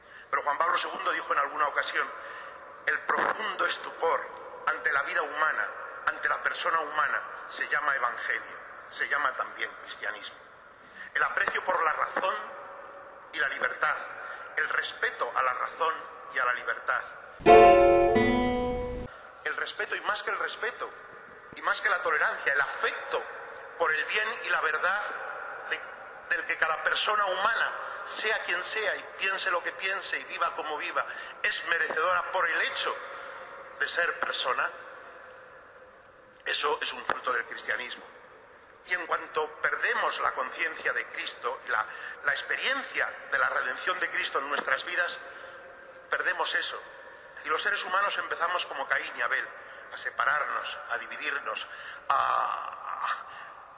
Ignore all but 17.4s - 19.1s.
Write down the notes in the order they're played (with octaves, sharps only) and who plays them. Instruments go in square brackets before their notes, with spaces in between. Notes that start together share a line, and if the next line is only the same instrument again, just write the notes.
[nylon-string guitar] F4 G4 A4 C5 C#5 F5
B3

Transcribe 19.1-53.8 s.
el respeto y más que el respeto, y más que la tolerancia, el afecto por el bien y la verdad del que cada persona humana, sea quien sea y piense lo que piense y viva como viva, es merecedora por el hecho de ser persona, eso es un fruto del cristianismo. Y en cuanto perdemos la conciencia de Cristo y la, experiencia de la redención de Cristo en nuestras vidas, perdemos eso. Y los seres humanos empezamos como Caín y Abel, a separarnos, a dividirnos, a